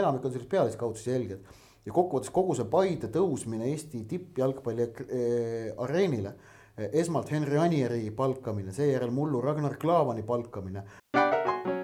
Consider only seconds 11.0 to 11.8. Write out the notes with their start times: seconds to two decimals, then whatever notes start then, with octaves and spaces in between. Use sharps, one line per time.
11.14 D4 G4 D5 F#5 G5 B5
11.31 A#4 E5 F#5
11.45 F#4 G#5 C6
11.65 F#3 C#4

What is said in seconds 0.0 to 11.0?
enamik on sellised pealiskaudsed jälgijad. ja kokkuvõttes kogu see Paide tõusmine Eesti tippjalgpalli areenile esmalt Henri Anieri palkamine, seejärel mullu Ragnar Klavani palkamine,